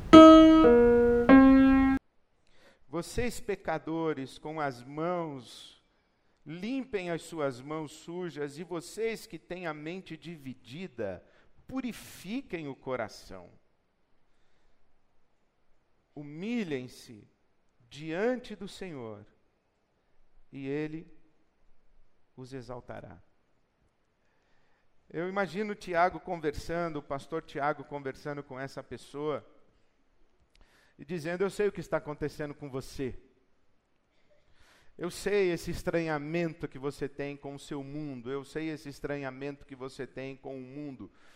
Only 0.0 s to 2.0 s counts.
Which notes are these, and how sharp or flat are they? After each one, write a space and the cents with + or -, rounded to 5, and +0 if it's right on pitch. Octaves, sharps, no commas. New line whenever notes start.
D#4 +40
A#3 +40
C4 +35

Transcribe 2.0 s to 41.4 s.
Vocês, pecadores, com as mãos, limpem as suas mãos sujas, e vocês que têm a mente dividida, purifiquem o coração. Humilhem-se diante do Senhor, e Ele os exaltará. Eu imagino Tiago conversando, o pastor Tiago conversando com essa pessoa e dizendo: Eu sei o que está acontecendo com você. Eu sei esse estranhamento que você tem com o seu mundo. Eu sei esse estranhamento que você tem com o mundo.